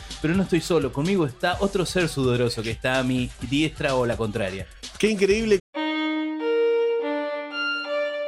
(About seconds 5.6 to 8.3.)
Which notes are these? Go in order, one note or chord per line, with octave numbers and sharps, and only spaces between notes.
D#4
A#4
D4
F6
D5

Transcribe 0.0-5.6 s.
Pero no estoy solo, conmigo está otro ser sudoroso que está a mi diestra o la contraria. Qué increíble